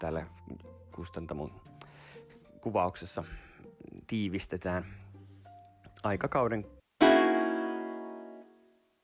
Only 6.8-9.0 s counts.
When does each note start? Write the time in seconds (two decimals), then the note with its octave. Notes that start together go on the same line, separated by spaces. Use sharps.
7.01 A#3 C#4 D#4 E4 F#4 G#4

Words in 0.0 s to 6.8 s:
täällä kustantamon kuvauksessa tiivistetään aikakauden